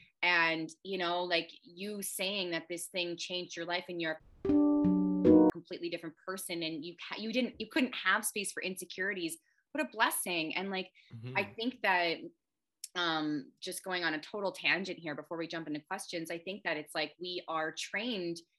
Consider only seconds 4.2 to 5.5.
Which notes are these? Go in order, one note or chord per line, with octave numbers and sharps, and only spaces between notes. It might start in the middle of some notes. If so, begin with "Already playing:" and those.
D4 G4
F#3
A#3 D#4 F#4 B4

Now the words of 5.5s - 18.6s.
completely different person and you you didn't you couldn't have space for insecurities what a blessing and like mm-hmm. i think that um, just going on a total tangent here before we jump into questions, I think that it's like we are trained